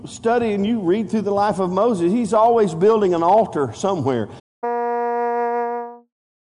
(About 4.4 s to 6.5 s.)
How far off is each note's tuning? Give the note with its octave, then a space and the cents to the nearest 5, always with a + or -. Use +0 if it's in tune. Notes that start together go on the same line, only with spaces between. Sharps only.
A#3 +35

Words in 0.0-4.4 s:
study and you read through the life of Moses, he's always building an altar somewhere